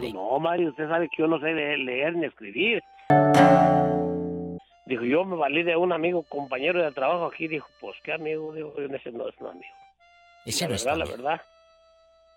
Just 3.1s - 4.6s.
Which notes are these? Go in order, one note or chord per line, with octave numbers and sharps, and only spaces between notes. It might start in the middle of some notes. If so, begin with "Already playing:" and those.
Already playing: D3 F#3 A3 A4
F2 D3 F#3 A3